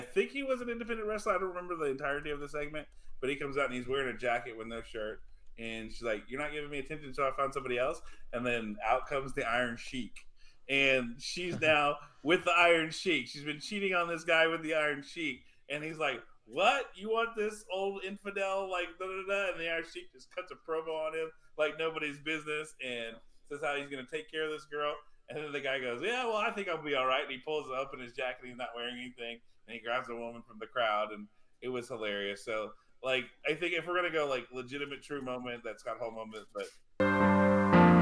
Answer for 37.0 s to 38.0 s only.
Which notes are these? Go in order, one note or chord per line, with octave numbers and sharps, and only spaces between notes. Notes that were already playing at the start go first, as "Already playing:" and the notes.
Already playing: G2 G3 D4 C5
G2 G3 D4
F2 F3 A#3 D4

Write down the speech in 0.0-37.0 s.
think he was an independent wrestler. I don't remember the entirety of the segment, but he comes out and he's wearing a jacket with no shirt, and she's like, "You're not giving me attention, so I found somebody else." And then out comes the Iron Sheik, and she's now with the Iron Sheik. She's been cheating on this guy with the Iron Sheik, and he's like, "What? You want this old infidel like da da da?" And the Iron Sheik just cuts a promo on him like nobody's business, and says how he's going to take care of this girl. And then the guy goes, "Yeah, well, I think I'll be all right." And he pulls up in his jacket, and he's not wearing anything, and he grabs a woman from the crowd, and it was hilarious. So, like, I think if we're gonna go like legitimate true moment, that Scott Hall moment, but